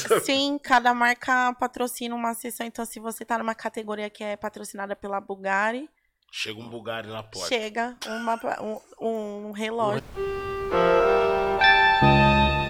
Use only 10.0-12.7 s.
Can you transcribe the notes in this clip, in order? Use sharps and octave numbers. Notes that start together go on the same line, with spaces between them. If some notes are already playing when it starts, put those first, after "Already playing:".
G4
F3 A#4 E5
G3
G5 A5 A6
C#2 D#5 D#6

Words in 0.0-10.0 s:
Sim, cada marca patrocina uma sessão. Então, se você tá numa categoria que é patrocinada pela Bulgari, Chega um Bulgari na porta. chega uma, um, um Um relógio.